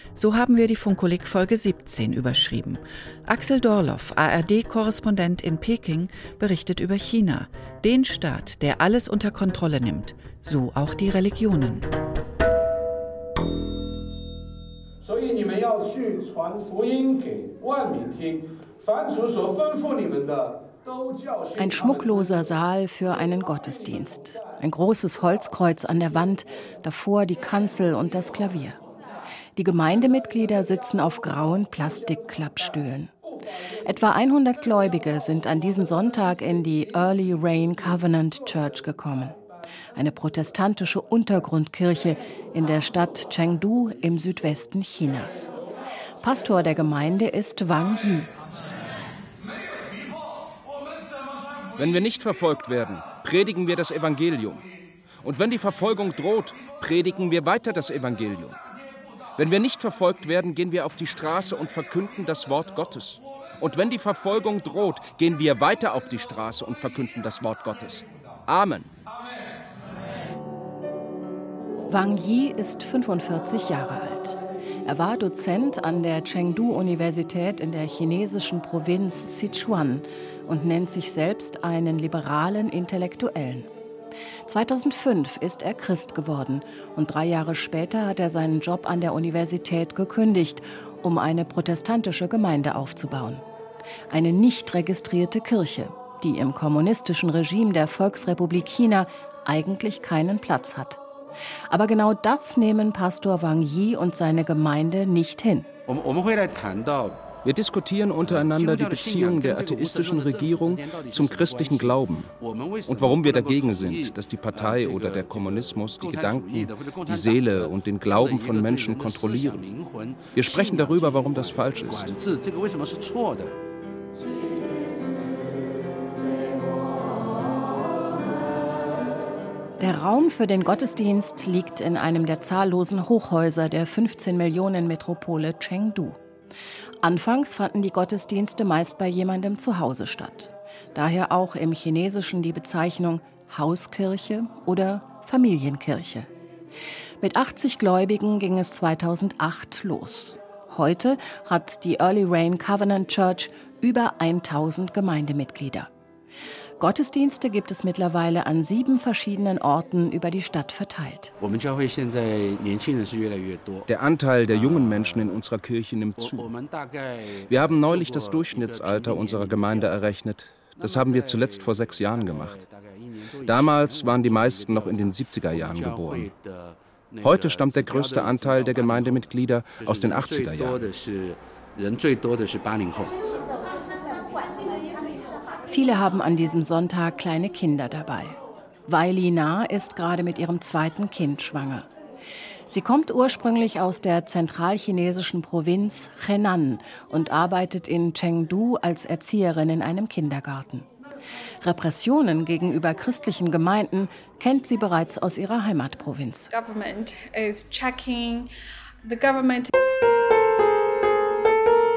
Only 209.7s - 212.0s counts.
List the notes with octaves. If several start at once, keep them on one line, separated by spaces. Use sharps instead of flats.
C5
A#4
A4
G#4
G#4
A4
A#4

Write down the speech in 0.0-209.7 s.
So haben wir die Funkkolleg Folge 17 überschrieben. Axel Dorloff, ARD-Korrespondent in Peking, berichtet über China, den Staat, der alles unter Kontrolle nimmt, so auch die Religionen. Ein schmuckloser Saal für einen Gottesdienst. Ein großes Holzkreuz an der Wand, davor die Kanzel und das Klavier. Die Gemeindemitglieder sitzen auf grauen Plastikklappstühlen. Etwa 100 Gläubige sind an diesem Sonntag in die Early Rain Covenant Church gekommen. Eine protestantische Untergrundkirche in der Stadt Chengdu im Südwesten Chinas. Pastor der Gemeinde ist Wang Yi. Wenn wir nicht verfolgt werden, predigen wir das Evangelium. Und wenn die Verfolgung droht, predigen wir weiter das Evangelium. Wenn wir nicht verfolgt werden, gehen wir auf die Straße und verkünden das Wort Gottes. Und wenn die Verfolgung droht, gehen wir weiter auf die Straße und verkünden das Wort Gottes. Amen. Wang Yi ist 45 Jahre alt. Er war Dozent an der Chengdu-Universität in der chinesischen Provinz Sichuan und nennt sich selbst einen liberalen Intellektuellen. 2005 ist er Christ geworden und drei Jahre später hat er seinen Job an der Universität gekündigt, um eine protestantische Gemeinde aufzubauen. Eine nicht registrierte Kirche, die im kommunistischen Regime der Volksrepublik China eigentlich keinen Platz hat. Aber genau das nehmen Pastor Wang Yi und seine Gemeinde nicht hin. Wir, wir wir diskutieren untereinander die Beziehung der atheistischen Regierung zum christlichen Glauben und warum wir dagegen sind, dass die Partei oder der Kommunismus die Gedanken, die Seele und den Glauben von Menschen kontrollieren. Wir sprechen darüber, warum das falsch ist. Der Raum für den Gottesdienst liegt in einem der zahllosen Hochhäuser der 15 Millionen Metropole Chengdu. Anfangs fanden die Gottesdienste meist bei jemandem zu Hause statt. Daher auch im Chinesischen die Bezeichnung Hauskirche oder Familienkirche. Mit 80 Gläubigen ging es 2008 los. Heute hat die Early Rain Covenant Church über 1000 Gemeindemitglieder. Gottesdienste gibt es mittlerweile an sieben verschiedenen Orten über die Stadt verteilt. Der Anteil der jungen Menschen in unserer Kirche nimmt zu. Wir haben neulich das Durchschnittsalter unserer Gemeinde errechnet. Das haben wir zuletzt vor sechs Jahren gemacht. Damals waren die meisten noch in den 70er Jahren geboren. Heute stammt der größte Anteil der Gemeindemitglieder aus den 80er Jahren. Viele haben an diesem Sonntag kleine Kinder dabei. Weili Na ist gerade mit ihrem zweiten Kind schwanger. Sie kommt ursprünglich aus der zentralchinesischen Provinz Henan und arbeitet in Chengdu als Erzieherin in einem Kindergarten. Repressionen gegenüber christlichen Gemeinden kennt sie bereits aus ihrer Heimatprovinz. government is checking the government